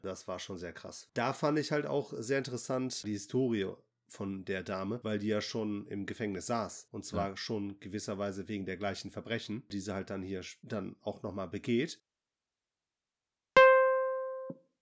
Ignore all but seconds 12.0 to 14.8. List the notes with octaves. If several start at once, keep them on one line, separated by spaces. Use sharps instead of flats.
C5